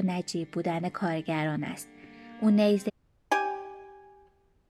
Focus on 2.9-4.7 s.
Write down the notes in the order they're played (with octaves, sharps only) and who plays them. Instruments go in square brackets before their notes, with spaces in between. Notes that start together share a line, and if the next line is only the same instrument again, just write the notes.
[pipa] G4 G#5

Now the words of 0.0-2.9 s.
و نجیب بودن کارگران است. او نیزه